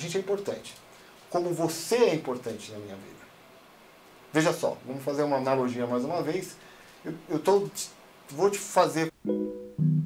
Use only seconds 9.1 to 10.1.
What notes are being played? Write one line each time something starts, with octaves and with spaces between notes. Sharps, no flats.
G#3 D#4 F#4 B4
D#3 F#3 B3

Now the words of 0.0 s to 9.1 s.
gente é importante. Como você é importante na minha vida. Veja só, vamos fazer uma analogia mais uma vez. Eu, eu tô, vou te fazer